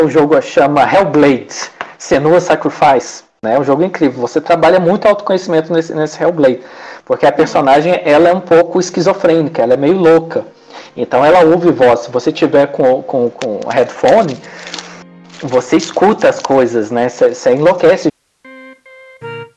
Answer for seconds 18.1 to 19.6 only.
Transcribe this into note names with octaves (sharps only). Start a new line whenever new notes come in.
C4 C5
C5
A#2 D3 A#4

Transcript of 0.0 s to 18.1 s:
um jogo que chama Hellblade, Senua Sacrifice, né? É um jogo incrível. Você trabalha muito autoconhecimento nesse, nesse Hellblade, porque a personagem ela é um pouco esquizofrênica, ela é meio louca. Então ela ouve voz. Se você tiver com, com, com headphone, você escuta as coisas, né? Você enlouquece